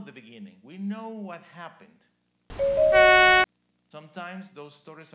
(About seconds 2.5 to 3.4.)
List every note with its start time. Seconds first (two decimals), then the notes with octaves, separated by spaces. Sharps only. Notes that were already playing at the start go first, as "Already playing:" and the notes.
2.59 C#5
2.77 D#5
2.95 F#4 D#5